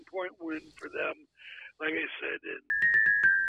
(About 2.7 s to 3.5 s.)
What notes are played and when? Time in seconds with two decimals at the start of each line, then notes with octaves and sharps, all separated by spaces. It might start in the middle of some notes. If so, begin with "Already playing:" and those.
Already playing: G#6 A6
2.82 A#6
2.94 A6
3.06 G#6
3.23 G6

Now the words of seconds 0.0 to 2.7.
point win for them. Like I said, and